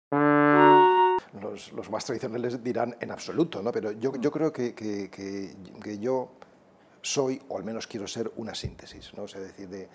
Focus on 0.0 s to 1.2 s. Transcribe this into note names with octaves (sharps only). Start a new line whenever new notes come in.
D3
F#4 A#5